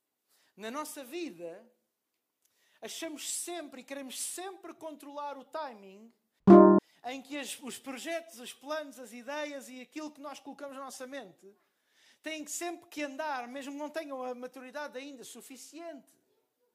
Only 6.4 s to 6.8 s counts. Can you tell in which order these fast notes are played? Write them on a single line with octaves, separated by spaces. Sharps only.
G3 F4 D#4